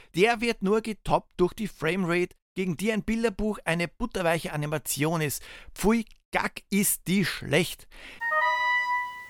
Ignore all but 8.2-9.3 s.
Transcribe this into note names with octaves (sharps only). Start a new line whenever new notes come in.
A#5
D#5
B5